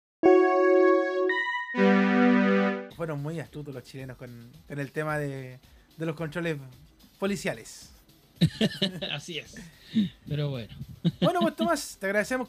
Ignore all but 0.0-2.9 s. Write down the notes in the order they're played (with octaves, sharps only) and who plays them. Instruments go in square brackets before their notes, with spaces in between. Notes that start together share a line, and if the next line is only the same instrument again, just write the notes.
[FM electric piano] E4 F#4 [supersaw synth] C#5
[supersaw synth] B5 [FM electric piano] A#6
[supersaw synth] G3 B3